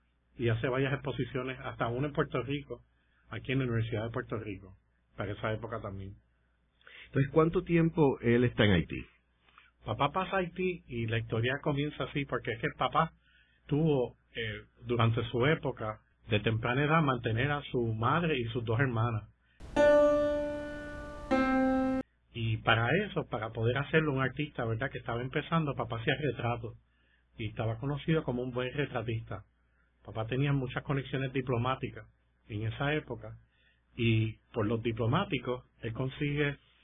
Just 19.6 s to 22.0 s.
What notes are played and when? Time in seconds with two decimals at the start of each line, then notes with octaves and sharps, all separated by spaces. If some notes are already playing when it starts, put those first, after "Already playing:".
19.76 D4
21.31 C4